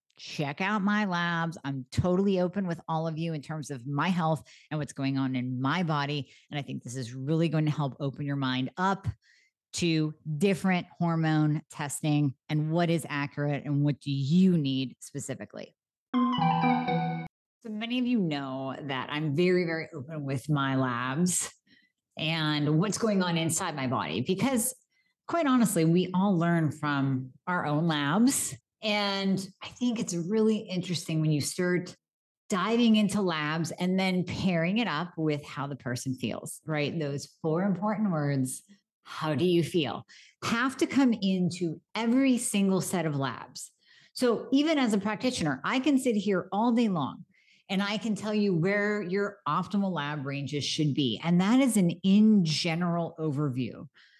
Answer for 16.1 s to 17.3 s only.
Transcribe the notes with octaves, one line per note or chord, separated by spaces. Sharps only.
B3 C6
B5
E3 G5
A5
B3 G5
F#5
E3 F#5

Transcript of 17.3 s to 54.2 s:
So many of you know that I'm very, very open with my labs and what's going on inside my body because, quite honestly, we all learn from our own labs. And I think it's really interesting when you start diving into labs and then pairing it up with how the person feels, right? Those four important words how do you feel? Have to come into every single set of labs. So, even as a practitioner, I can sit here all day long and I can tell you where your optimal lab ranges should be. And that is an in general overview.